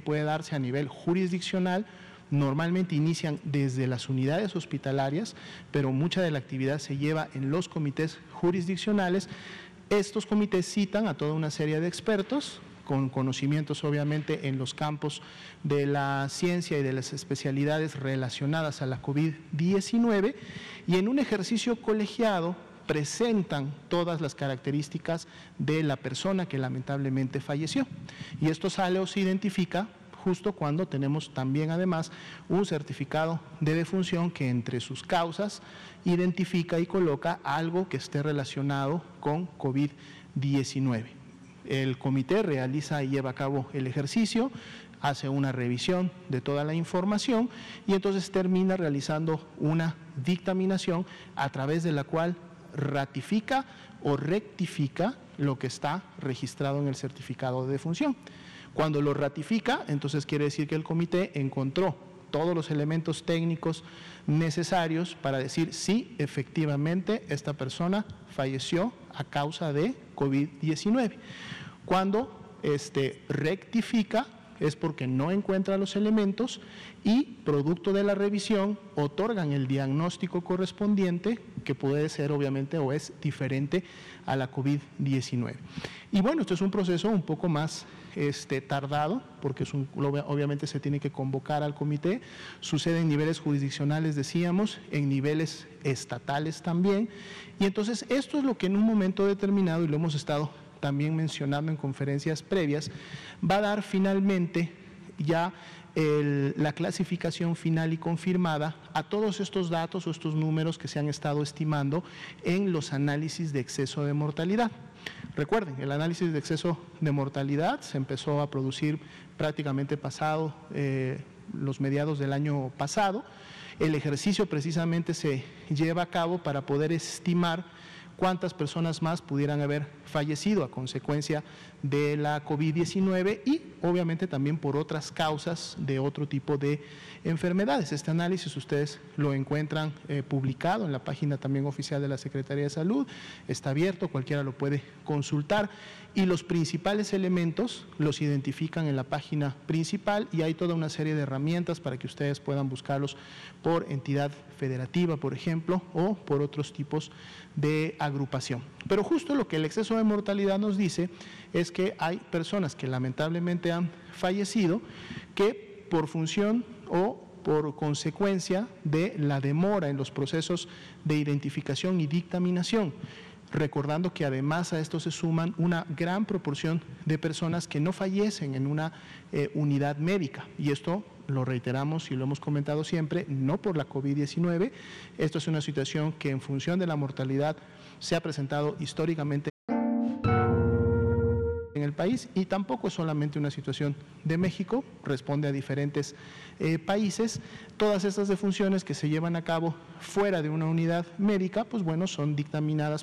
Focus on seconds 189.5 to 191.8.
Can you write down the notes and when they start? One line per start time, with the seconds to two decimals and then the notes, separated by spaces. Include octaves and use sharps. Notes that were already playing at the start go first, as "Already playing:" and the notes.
189.69 A#3 C4 D4
190.24 G2 A#2 D3 A#4 F#5 E6
190.49 E2